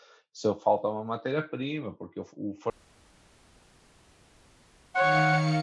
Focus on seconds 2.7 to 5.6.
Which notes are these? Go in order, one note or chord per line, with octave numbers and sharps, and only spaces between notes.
D#3 C#5 F5 F#5 C#7